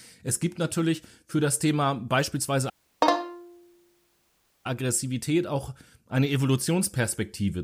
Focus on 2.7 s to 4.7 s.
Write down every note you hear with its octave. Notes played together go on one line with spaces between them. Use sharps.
D#4
F4